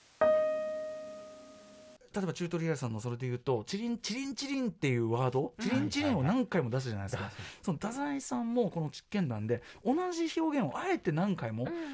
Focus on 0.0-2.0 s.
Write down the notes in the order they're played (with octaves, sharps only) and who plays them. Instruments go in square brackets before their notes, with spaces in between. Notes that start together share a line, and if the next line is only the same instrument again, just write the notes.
[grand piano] D#5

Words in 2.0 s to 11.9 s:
例えばチュートリアルさんのそれで言うとチリンチリンチリンっていうワードチリンチリンを何回も出すじゃないですか、その太宰さんもこの実験談で同じ表現をあえて何回も